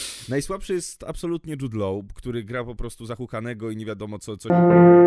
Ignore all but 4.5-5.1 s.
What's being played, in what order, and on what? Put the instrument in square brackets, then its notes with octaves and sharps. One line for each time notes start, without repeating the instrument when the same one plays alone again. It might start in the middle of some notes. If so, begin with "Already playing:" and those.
Already playing: [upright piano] F3
F3